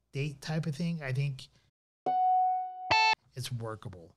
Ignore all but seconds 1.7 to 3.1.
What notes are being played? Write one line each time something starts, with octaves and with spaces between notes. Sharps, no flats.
F#5
A4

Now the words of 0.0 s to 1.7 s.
date type of thing, I think